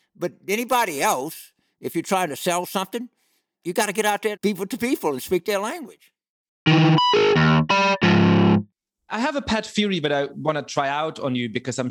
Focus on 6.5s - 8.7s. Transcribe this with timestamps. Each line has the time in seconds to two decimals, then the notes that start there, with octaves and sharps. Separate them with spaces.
6.67 D#3 E3
6.98 B5
7.13 G#4 A#4
7.36 D#2
7.70 D5 B5
8.03 G#2 F3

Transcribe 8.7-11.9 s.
I have a pet theory that I want to try out on you because I'm